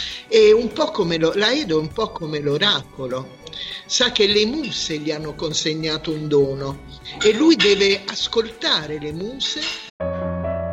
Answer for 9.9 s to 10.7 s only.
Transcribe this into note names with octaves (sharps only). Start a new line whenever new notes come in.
F2 C#5 D#5
F2
F2 D5 E5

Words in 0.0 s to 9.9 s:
E un po' come lo, la Edo è un po' come l'oracolo. Sa che le muse gli hanno consegnato un dono e lui deve ascoltare le muse